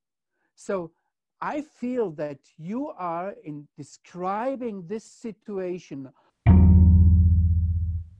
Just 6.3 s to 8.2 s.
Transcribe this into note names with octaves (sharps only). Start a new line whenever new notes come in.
G1 E2 F#3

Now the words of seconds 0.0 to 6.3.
So I feel that you are in describing this situation